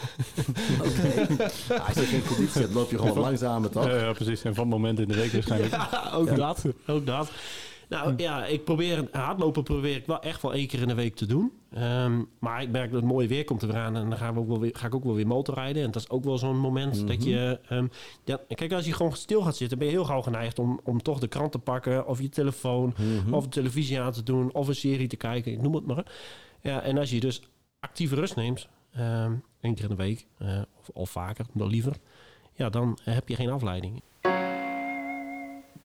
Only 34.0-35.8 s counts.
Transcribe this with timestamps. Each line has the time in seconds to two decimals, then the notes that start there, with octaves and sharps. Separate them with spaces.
34.25 F#3 C#4 B4 C#5 F5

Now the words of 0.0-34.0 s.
Oké. Ah, als je geen conditie hebt, loop je gewoon langzamer, toch? Ja, ja, precies. En van moment in de week waarschijnlijk. Ja, ook dat. Ook dat. Nou ja, ik probeer hardlopen probeer ik wel echt wel één keer in de week te doen. Ehm, maar ik merk dat het mooie weer komt eraan en dan gaan we ook wel weer, ga ik ook wel weer motorrijden. En dat is ook wel zo'n moment dat je... ehm, ja, kijk, als je gewoon stil gaat zitten, ben je heel gauw geneigd om, om toch de krant te pakken... of je telefoon, of de televisie aan te doen, of een serie te kijken. Ik noem het maar. Ja, en als je dus actieve rust neemt, ehm één keer in de week, eh, of, of vaker, dan liever... Ja, dan heb je geen afleiding.